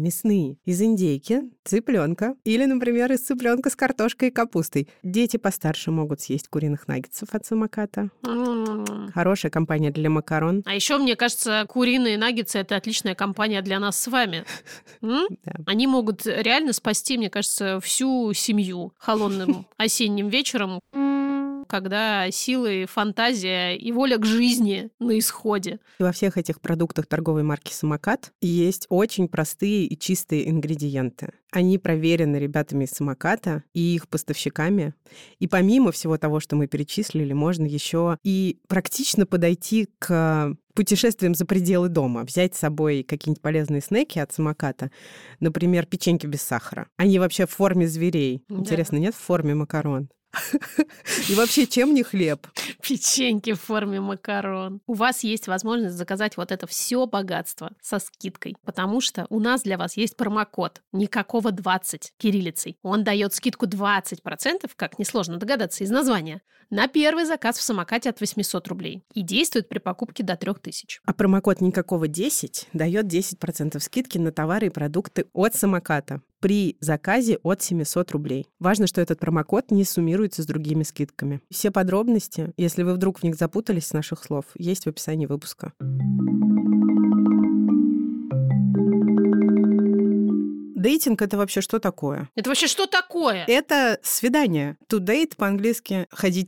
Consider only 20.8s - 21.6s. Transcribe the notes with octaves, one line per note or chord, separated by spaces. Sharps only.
C#4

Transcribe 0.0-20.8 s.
мясные. Из индейки, цыпленка или, например, из цыпленка с картошкой и капустой. Дети постарше могут съесть куриных наггетсов от самоката. М. Хорошая компания для макарон. А еще, мне кажется, куриные наггетсы– это отличная компания для нас с вами. Они могут реально спасти, мне кажется, всю семью холодным осенним вечером,